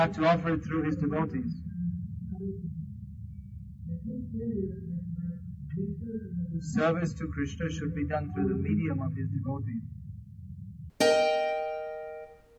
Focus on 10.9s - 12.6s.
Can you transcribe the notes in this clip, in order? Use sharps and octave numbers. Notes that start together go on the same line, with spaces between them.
A#4 D#5 G5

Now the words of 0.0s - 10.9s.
have to offer it through his devotees. Service to Krishna should be done through the medium of his devotees.